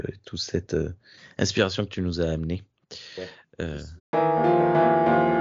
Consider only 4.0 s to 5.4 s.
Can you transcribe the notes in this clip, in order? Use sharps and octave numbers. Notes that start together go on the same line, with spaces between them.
D#3 E3 E4
D#2
F3 F4
D#3
E3 E4
D#2
D#2 F3 F4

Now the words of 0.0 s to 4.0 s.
toute cette euh, inspiration que tu nous as amené. Ouais. Euh,